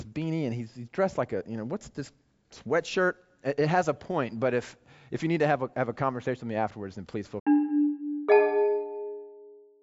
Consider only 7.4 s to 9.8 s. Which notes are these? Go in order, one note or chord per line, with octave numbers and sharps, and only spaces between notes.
D4
G#4 D#5 F#5 A5